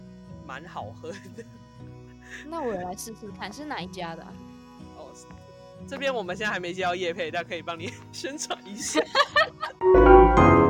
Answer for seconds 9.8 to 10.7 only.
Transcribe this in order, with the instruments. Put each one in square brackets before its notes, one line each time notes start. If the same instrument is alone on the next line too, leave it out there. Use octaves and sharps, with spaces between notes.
[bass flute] F#4 [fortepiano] A#5
[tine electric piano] G#1 D4 B5 [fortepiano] F4 B4
[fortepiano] G5 C#6 F6
[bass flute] F3
[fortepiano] E2 C#3 [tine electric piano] C6 D#6
[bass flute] F3